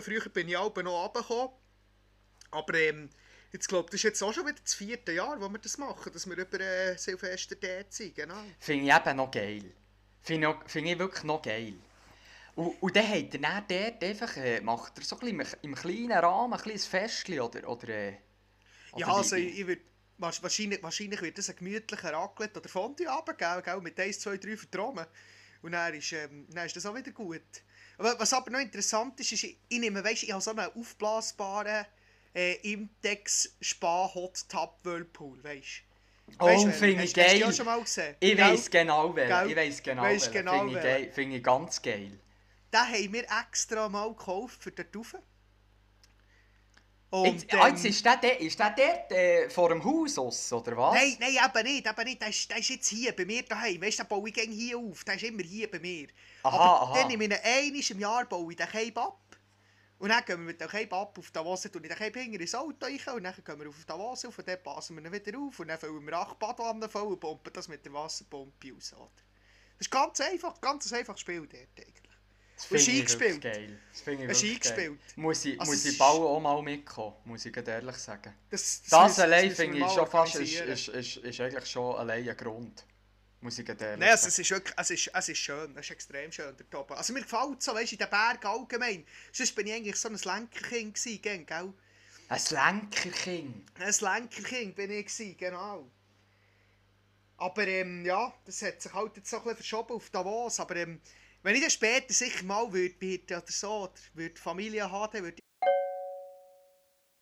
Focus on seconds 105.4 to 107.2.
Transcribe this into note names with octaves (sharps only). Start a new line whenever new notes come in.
C#5 F#5